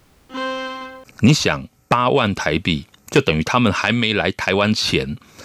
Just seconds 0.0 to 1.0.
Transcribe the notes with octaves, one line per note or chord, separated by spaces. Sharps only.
C4 C5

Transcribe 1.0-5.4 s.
你想八万台币。就等于他们还没来台湾前，